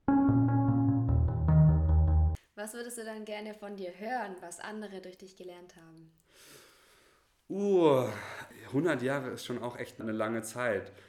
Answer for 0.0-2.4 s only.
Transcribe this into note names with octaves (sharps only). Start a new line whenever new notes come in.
C#4
A#2
C#4
A#2
A#2
D#2
D#2
D#3
D#2
D#2
D#2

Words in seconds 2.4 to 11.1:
was würdest du dann gerne von dir hören, was andere durch dich gelernt haben? Uh, 100 Jahre ist schon auch echt eine lange Zeit.